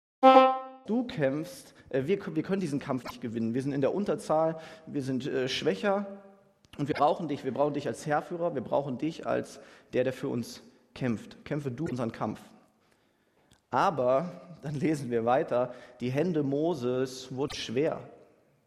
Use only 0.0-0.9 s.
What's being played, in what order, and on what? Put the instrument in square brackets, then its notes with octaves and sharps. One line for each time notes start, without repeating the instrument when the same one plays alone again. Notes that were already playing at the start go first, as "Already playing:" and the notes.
[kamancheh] C4